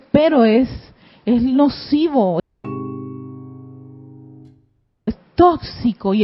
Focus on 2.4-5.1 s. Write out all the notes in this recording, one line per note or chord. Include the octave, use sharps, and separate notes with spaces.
G#2 C3 G4 C#6 E7